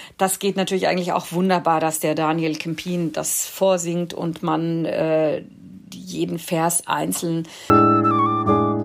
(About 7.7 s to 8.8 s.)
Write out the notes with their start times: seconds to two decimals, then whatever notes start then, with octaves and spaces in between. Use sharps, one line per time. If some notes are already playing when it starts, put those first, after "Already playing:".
Already playing: A2 G#3 D4 G#4 E6
8.04 E6
8.11 D6
8.19 C#6
8.26 D6
8.46 A2 G#3 D4 G#4 D6